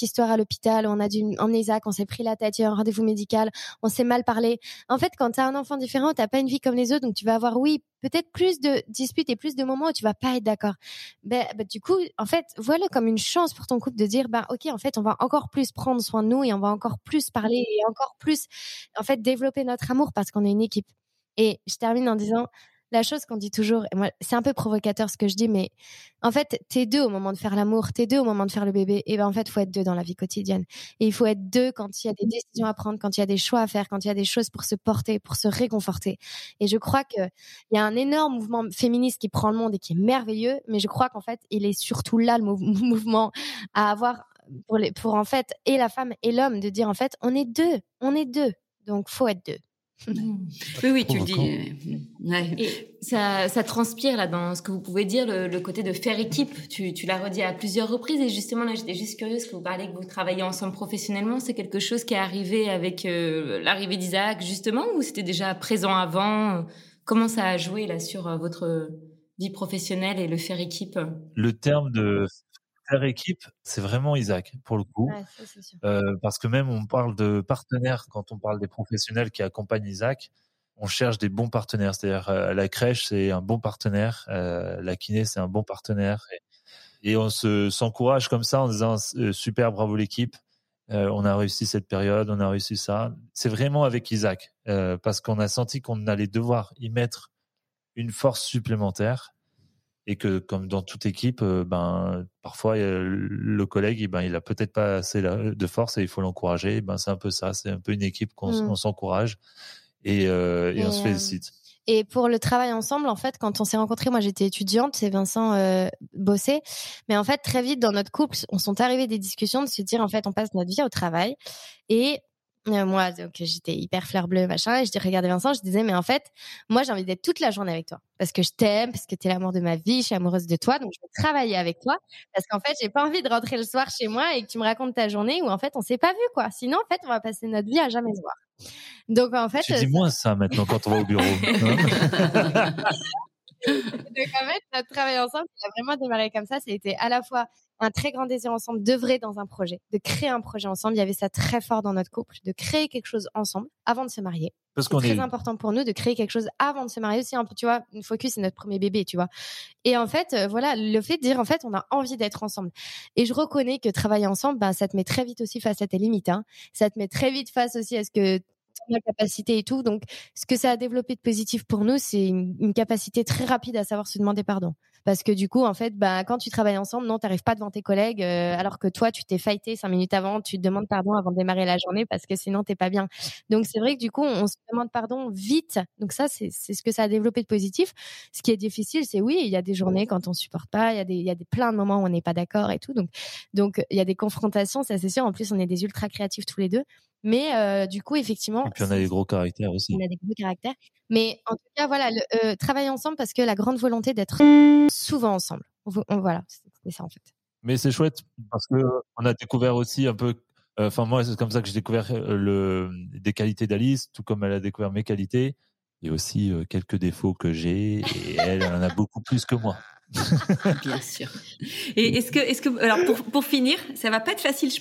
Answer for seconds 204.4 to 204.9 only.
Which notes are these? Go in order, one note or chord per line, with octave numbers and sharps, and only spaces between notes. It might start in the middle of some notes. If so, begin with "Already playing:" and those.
Already playing: D4